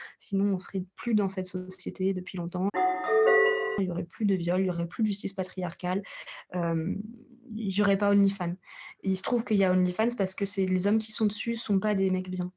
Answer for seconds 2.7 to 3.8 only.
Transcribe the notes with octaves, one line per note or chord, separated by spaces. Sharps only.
D#4 E4 F#4 F#5 D#6
A4 E5 D#6
G4 C5 F5
C6